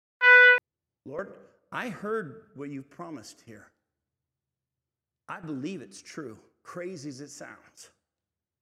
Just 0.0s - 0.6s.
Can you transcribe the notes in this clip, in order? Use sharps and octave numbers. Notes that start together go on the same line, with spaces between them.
B4